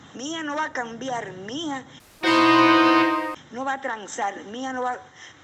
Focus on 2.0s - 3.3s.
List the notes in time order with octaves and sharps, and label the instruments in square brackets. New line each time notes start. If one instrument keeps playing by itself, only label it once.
[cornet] D#4 [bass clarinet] E4 [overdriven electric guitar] F#4 B4 [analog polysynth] C5